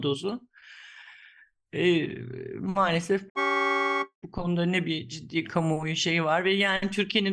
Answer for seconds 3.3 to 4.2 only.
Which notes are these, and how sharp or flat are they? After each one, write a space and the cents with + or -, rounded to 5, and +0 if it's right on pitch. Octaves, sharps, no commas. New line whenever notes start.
C#4 +25 G4 +0 C#6 -10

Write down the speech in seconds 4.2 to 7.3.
bu konuda ne bir ciddi kamuoyu şeyi var ve yani Türkiye'nin